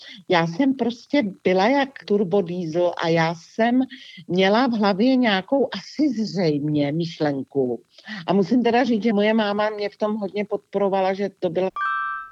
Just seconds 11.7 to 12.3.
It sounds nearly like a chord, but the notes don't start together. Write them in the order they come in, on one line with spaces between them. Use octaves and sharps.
D6 G6 E6